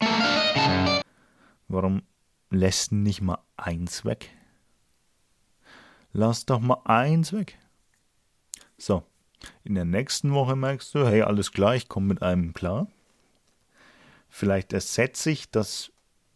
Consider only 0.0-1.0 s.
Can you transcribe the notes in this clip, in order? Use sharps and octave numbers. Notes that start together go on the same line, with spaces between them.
A3 A#3
D4 F5
D#5
C#3 A5
F#2
D5